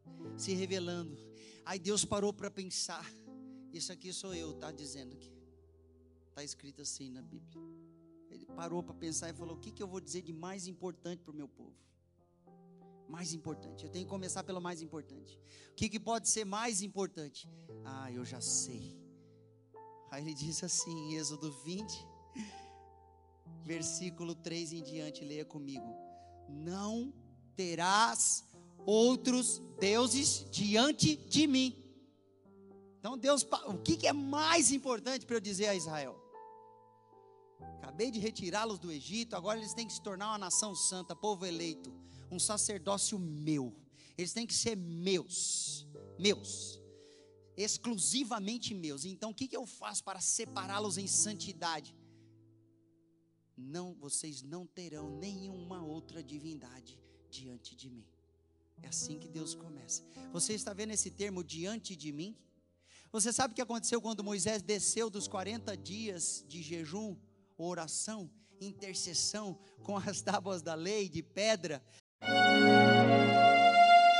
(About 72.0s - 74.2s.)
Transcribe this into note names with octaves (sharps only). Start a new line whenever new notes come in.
A#2 G#3 C#4 F#5
F5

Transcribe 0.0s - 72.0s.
Se revelando. Aí Deus parou para pensar. Isso aqui sou eu, tá dizendo aqui. Está escrito assim na Bíblia. Ele parou para pensar e falou: O que, que eu vou dizer de mais importante para o meu povo? Mais importante. Eu tenho que começar pelo mais importante. O que, que pode ser mais importante? Ah, eu já sei. Aí ele diz assim, em Êxodo 20, versículo 3 em diante, leia comigo. Não terás outros deuses diante de mim. Então, Deus, o que é mais importante para eu dizer a Israel? Acabei de retirá-los do Egito, agora eles têm que se tornar uma nação santa, povo eleito, um sacerdócio meu. Eles têm que ser meus, meus, exclusivamente meus. Então, o que eu faço para separá-los em santidade? não vocês não terão nenhuma outra divindade diante de mim. É assim que Deus começa. Você está vendo esse termo diante de mim? Você sabe o que aconteceu quando Moisés desceu dos 40 dias de jejum, oração, intercessão com as tábuas da lei de pedra?